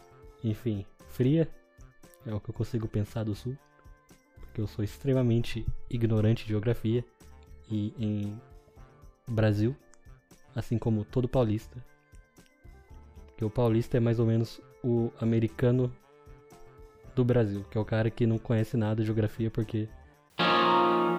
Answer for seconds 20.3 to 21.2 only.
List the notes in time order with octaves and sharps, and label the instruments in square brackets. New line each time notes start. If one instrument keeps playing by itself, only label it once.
[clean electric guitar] F3 A#3 C#4 D#4